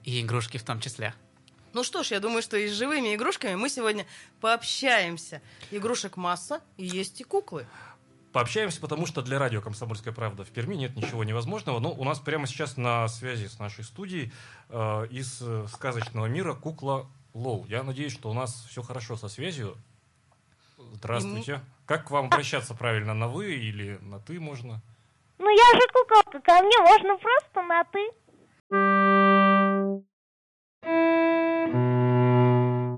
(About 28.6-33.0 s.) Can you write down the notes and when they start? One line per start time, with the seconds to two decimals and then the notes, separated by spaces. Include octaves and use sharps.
28.73 G3 G4
30.85 E4
31.69 B2